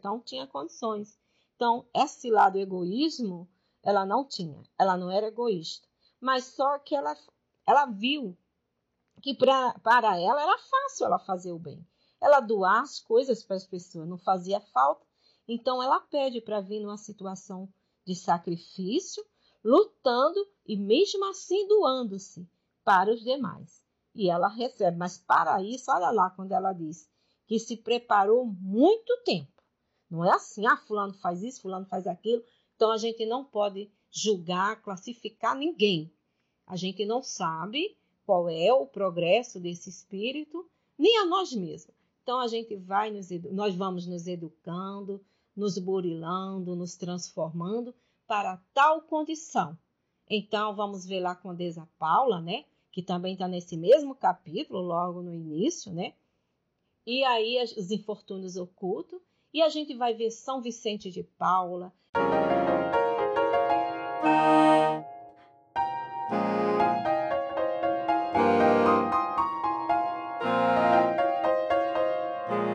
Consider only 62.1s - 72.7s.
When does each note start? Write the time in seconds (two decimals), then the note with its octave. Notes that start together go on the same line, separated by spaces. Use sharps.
62.15 F2 C#3 G3 C#4 G#4 A#4 C#5
62.32 D#5 G5
62.49 C#5 F5
62.67 C5 D#5
62.93 A#4 C#5
63.18 G#4 C5
63.36 A#4 C#5
63.53 C#5 F5
63.70 F5 G#5
64.21 D#3 A#3 D#4
65.76 G5 A#5
66.28 A#2 F3 G#3 C#4
66.80 F5 G#5
67.05 D#5 G5
67.31 C#5 F5
67.49 C#5
67.57 C5 D#5
67.83 C#5 F5
68.08 F5 G#5
68.34 G2 F3 A#3 F4 F5 G#5
68.60 D#5 G5
68.86 C6 D#6
69.12 C6 D#6
69.38 A#5 C#6
69.64 G#5 C6
69.89 F5 G#5
70.41 A#2 F3 C4 F4 A#4
70.76 D#5
70.84 F5
70.92 D#5 G5
71.18 C#5 F5
71.44 C5 D#5
71.70 C#5 F5
71.95 C5 D#5
72.47 A#2 F3 G#3